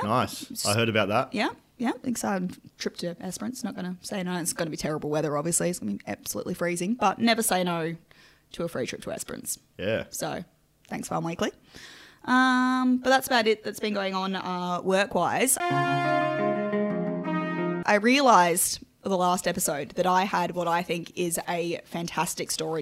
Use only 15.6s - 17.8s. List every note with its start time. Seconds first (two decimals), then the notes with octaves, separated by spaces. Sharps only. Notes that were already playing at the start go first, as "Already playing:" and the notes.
Already playing: F4
15.70 C#3
15.87 C#3
16.05 D#4
16.21 D#4
16.39 G#3
16.56 G#3
16.73 G#3
16.90 F2
17.07 F2
17.24 F2 D#4
17.41 F2
17.58 F3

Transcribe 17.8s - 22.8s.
I realised the last episode that I had what I think is a fantastic story